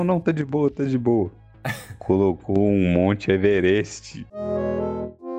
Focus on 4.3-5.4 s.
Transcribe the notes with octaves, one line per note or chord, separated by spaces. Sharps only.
E2 B2 G#3 D#5
C#5
A4
C4 F4